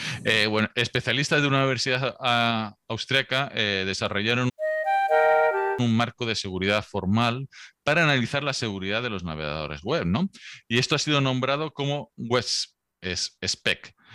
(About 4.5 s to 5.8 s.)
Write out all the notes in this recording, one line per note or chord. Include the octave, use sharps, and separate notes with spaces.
D#5
G5
A#4 D#5 F#5 G5
G4 A5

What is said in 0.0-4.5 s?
eh, bueno especialistas de una universidad ah, austriaca eh, desarrollaron